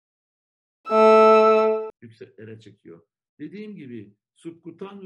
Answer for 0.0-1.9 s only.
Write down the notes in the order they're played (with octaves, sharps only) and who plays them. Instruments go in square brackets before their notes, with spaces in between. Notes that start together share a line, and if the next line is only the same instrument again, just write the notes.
[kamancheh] A3 E6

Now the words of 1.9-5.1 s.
yükseklere çekiyor. Dediğim gibi subkutan